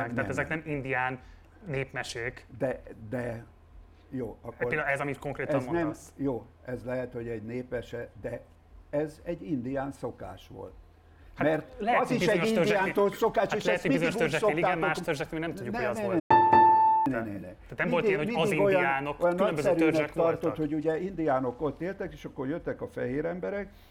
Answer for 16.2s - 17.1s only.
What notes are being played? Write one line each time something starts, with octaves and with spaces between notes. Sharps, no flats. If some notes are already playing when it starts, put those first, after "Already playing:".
A5
A5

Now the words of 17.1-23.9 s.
Ne, ne, ne, ne. Tehát nem volt ilyen, hogy az indiánok, olyan különböző törzsek tartott, voltak. hogy ugye indiánok ott éltek, és akkor jöttek a fehér emberek,